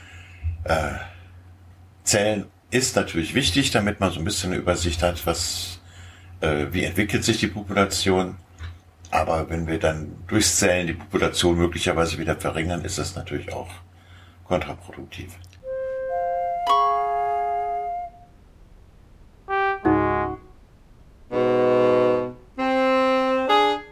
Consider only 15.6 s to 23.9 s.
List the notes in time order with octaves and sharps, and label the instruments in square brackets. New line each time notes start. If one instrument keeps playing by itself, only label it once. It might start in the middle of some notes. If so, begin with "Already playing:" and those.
[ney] C5
[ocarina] F5
[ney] G#4 [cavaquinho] B5 C#6
[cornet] G4
[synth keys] C#2 G#2 [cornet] G#3 [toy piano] D#4 [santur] F#4
[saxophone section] G#2 B2
C4
D4 G#4